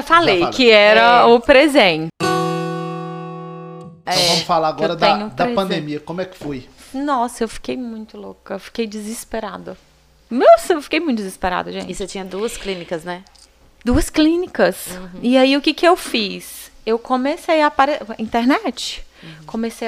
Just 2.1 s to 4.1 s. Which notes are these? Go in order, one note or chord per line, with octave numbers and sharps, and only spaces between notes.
E3 F#4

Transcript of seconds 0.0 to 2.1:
falei, Já falei. que era É. o presente.